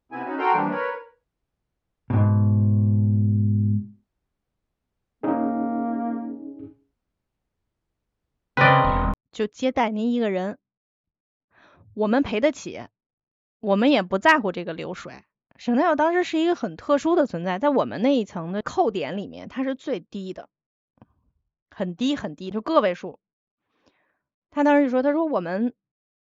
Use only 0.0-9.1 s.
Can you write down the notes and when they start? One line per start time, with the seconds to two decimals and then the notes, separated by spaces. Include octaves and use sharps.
0.12 C3 B3 C4 E4 G#5
0.25 C#4 D#4 F#4
0.39 F#4 A4 A#4 G5 A#5 C6
0.54 E3 F3 G3 A#3 D4
0.70 A#4 B4 C#5
2.10 G#2 B2
5.23 A#3 C#4 D#4 G#4
8.57 C#3 C4 A#4 B4 D5 D#5
8.84 E1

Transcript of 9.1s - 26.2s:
就接待您一个人，我们赔得起，我们也不在乎这个流水。Chanel 当时是一个很特殊的存在，在我们那一层的扣点里面，它是最低的，很低很低，就个位数。他当时就说：“他说我们